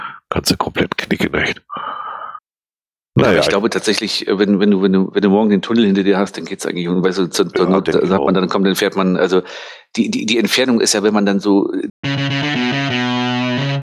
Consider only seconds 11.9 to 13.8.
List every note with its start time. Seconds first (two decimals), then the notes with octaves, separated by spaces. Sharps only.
12.04 C#3
12.18 C#3
12.30 C#3
12.43 D3
12.56 B2
12.72 C#3
12.90 B2
13.57 C#3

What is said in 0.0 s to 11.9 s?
Kannst du komplett knicken, echt. Naja, ich glaube tatsächlich, äh, wenn, wenn du, wenn du, wenn du morgen den Tunnel hinter dir hast, dann geht's eigentlich um, weißt du, zu, ja, Not, sagt man, dann kommt, dann fährt man, also die, die, die Entfernung ist ja, wenn man dann so